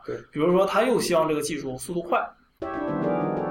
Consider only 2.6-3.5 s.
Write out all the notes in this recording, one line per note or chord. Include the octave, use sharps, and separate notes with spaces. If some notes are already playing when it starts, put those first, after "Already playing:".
E4 G4 C#5 E5
D4 E4 E5
D#3 G3 B3 C5
F3 B3 G#4 A#4 D5
D#3 G3 D#4
F#4 G4 A4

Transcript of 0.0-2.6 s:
对，比如说他又希望这个技术速度快，